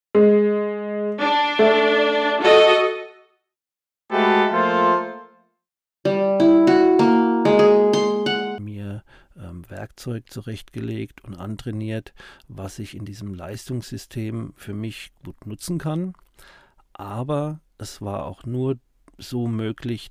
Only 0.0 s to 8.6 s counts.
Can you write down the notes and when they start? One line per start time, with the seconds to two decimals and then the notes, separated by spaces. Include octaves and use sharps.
0.15 G#3
1.20 D4
1.59 A3
2.41 F#4 A4 D#5
4.11 G#3 A3 F#4 G4 A4 B4
4.52 F3 A3 A#3 F4 A4 C5
6.05 G3
6.40 E4
6.67 F#4
6.99 A#3
7.45 G#3
7.59 G#4
7.93 C6
8.26 F#5